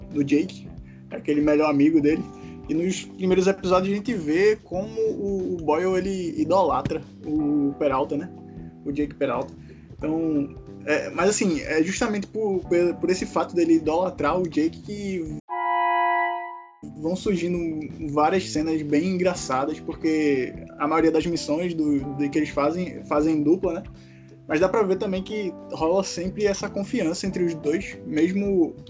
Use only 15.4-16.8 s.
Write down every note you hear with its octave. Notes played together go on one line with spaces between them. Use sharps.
F4 G#5 A#5 B5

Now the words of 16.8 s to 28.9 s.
vão surgindo várias cenas bem engraçadas, porque a maioria das missões do, do que eles fazem, fazem dupla, né? Mas dá pra ver também que rola sempre essa confiança entre os dois, mesmo